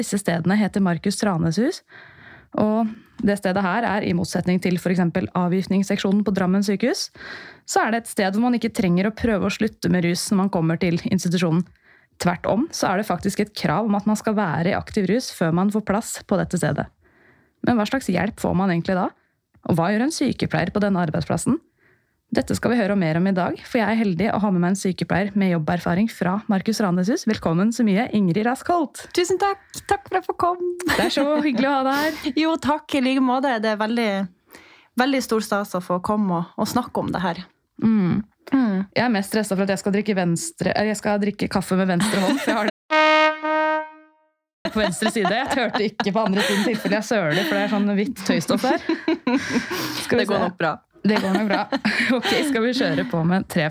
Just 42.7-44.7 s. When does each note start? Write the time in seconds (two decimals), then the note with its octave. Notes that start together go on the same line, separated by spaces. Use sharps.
42.92 D#4
43.43 D#4